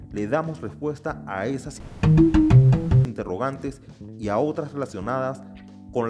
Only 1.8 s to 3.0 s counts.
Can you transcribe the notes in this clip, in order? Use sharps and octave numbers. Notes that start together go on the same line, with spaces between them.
D#3
E4
D#4
C3
E3
C3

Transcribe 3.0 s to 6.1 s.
interrogantes y a otras relacionadas con